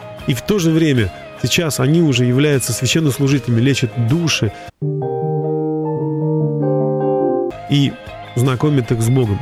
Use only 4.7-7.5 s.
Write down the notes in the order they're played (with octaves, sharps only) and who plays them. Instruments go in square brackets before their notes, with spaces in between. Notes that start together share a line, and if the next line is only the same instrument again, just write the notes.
[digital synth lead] D3 [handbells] G4
[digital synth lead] C3 [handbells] A#4 D#5 G5
[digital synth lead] D#3 [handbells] G4
[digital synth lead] D3
[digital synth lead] D#3 [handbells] A#4 D#5 G5
[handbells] D#4
A#4 D5 A5
[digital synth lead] C3
[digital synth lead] D3 [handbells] D#4
[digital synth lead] D#3 [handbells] A#4 D5 A5
[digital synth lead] D3 [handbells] A3
[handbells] D4 G4 C5 G5
A3
D4 G4 C5 G5
[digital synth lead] D3 [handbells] F4
[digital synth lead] C3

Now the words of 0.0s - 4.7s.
И в то же время сейчас они уже являются священнослужителями, лечат души